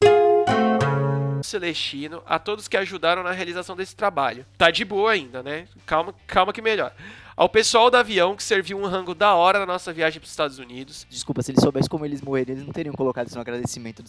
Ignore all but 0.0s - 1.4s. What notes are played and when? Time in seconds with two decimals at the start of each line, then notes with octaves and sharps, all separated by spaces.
0.02 F4 G#4
0.47 A3 C4 F#4
0.81 C#3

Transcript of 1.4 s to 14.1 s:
Celestino, a todos que ajudaram na realização desse trabalho. Tá de boa ainda, né? Calma, calma que melhor. Ao pessoal do avião que serviu um rango da hora na nossa viagem pros Estados Unidos. Desculpa, se eles soubessem como eles morreram, eles não teriam colocado isso no agradecimento do